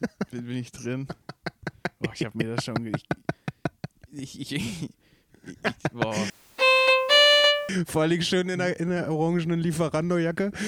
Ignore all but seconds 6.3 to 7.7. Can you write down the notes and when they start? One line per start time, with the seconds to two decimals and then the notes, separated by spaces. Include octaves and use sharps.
6.59 C5
7.10 D5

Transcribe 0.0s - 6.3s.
Bin, bin ich drin? Boah, ich habe mir das schon. Ich, ich, ich, ich, boah.